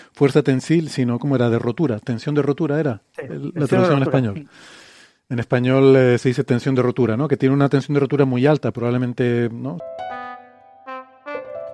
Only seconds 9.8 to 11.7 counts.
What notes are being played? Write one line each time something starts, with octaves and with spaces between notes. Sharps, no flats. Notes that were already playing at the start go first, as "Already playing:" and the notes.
Already playing: C5 D5 E5
F#5
B3 G5
C4
D4
C5
D5
E5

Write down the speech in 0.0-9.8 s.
fuerza tensil, sino ¿cómo era? De rotura. Tensión de rotura era la traducción en español. En español eh, se dice tensión de rotura, ¿no? Que tiene una tensión de rotura muy alta, probablemente ¿no?